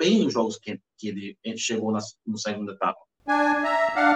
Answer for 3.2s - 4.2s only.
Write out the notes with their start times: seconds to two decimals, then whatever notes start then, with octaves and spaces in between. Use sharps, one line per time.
3.28 D4 G#5
3.64 E5 A#5
3.96 D4 F5 F#5